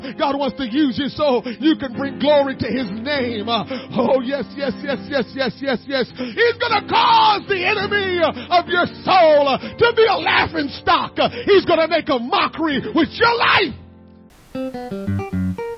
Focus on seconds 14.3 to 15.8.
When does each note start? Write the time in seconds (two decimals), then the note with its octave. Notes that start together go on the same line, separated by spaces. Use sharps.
14.55 C4
14.74 B3
14.91 G3
15.07 G2
15.19 G4
15.33 F#2
15.58 A#4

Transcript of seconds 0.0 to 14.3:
God wants to use you so you can bring glory to his name. Oh, yes, yes, yes, yes, yes, yes, yes. He's to cause the enemy of your soul to be a laughing stock. He's to make a mockery with your life